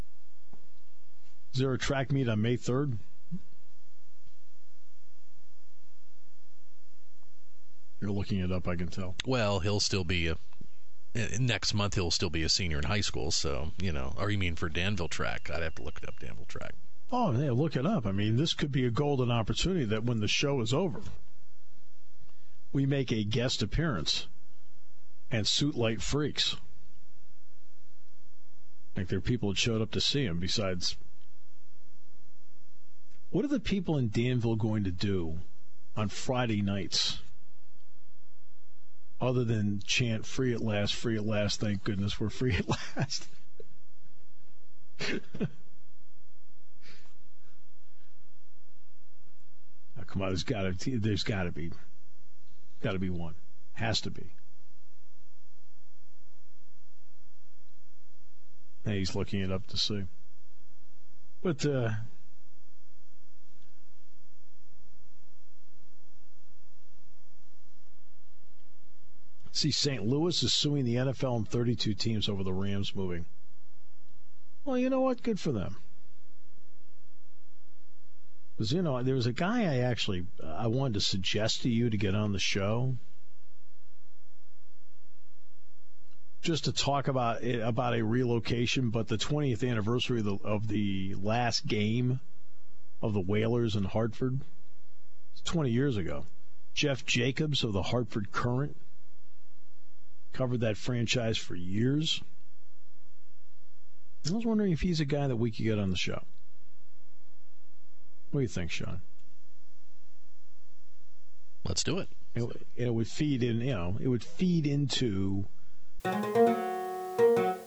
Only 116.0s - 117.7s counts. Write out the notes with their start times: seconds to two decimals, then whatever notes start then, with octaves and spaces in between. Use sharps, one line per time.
116.05 F#3
116.12 G#3
116.23 G#3
116.35 A#3
116.47 F#3
117.19 A#3
117.36 F#3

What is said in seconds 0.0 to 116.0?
Is there a track meet on May 3rd? You're looking it up, I can tell. Well, he'll still be a next month he'll still be a senior in high school. So you know, or you mean for Danville track? I'd have to look it up. Danville track. Oh, yeah, look it up. I mean, this could be a golden opportunity that when the show is over, we make a guest appearance and suit light freaks. Like there are people that showed up to see him besides What are the people in Danville going to do on Friday nights? Other than chant free at last, free at last, thank goodness we're free at last. oh, come on, there's got to there's got to be got to be one. Has to be. He's looking it up to see. But uh, see, St. Louis is suing the NFL and 32 teams over the Rams moving. Well, you know what? Good for them. Because you know, there was a guy I actually uh, I wanted to suggest to you to get on the show, just to talk about it, about a relocation, but the 20th anniversary of the, of the last game of the Whalers in Hartford. 20 years ago. Jeff Jacobs of the Hartford Courant covered that franchise for years. I was wondering if he's a guy that we could get on the show. What do you think, Sean? Let's do it. It, it would feed in, you know, it would feed into